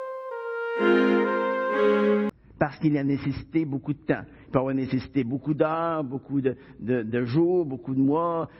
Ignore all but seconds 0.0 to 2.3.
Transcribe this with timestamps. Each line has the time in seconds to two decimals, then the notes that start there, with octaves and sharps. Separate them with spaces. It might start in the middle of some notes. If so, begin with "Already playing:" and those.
Already playing: C5
0.32 A#4
0.79 G#3 C4 F4
1.25 C5
1.72 G#3 C#4 G#4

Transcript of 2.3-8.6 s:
parce qu'il a nécessité beaucoup de temps. Il peut avoir nécessité beaucoup d'heures, beaucoup de, jours, beaucoup de mois,